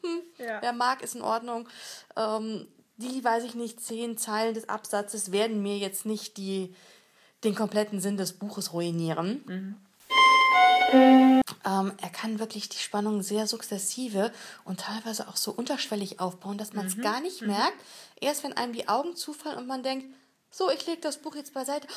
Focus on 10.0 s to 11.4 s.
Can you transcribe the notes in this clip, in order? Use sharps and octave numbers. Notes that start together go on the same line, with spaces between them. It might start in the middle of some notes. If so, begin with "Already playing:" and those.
C6
F#5
C4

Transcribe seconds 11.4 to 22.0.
Ähm, er kann wirklich die Spannung sehr sukzessive und teilweise auch so unterschwellig aufbauen, dass man es gar nicht merkt. Erst wenn einem die Augen zufallen und man denkt, so, ich lege das Buch jetzt beiseite.